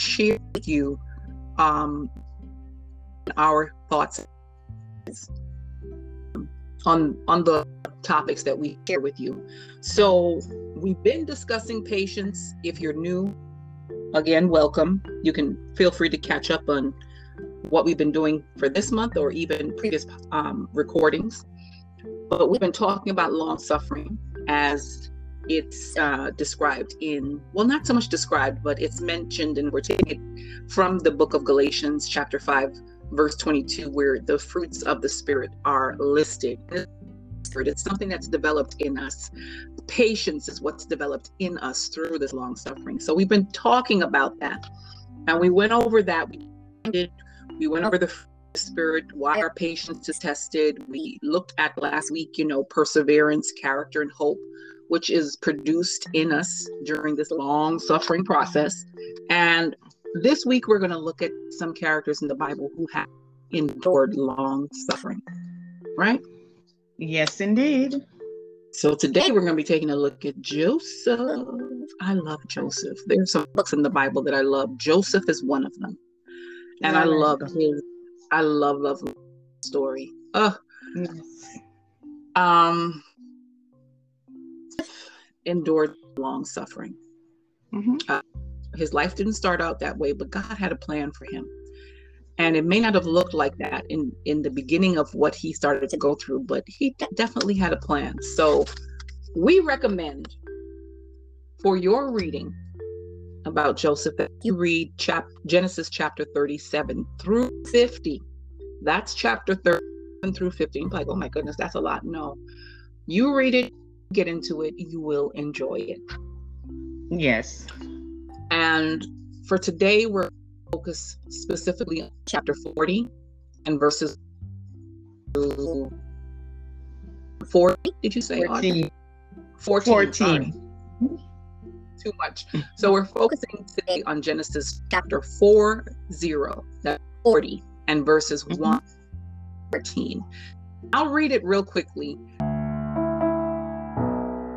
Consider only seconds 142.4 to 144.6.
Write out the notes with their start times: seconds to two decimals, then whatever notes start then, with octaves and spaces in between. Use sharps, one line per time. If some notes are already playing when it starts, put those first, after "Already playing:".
Already playing: D2 D3
142.96 E4
143.21 E4
143.97 B1 B2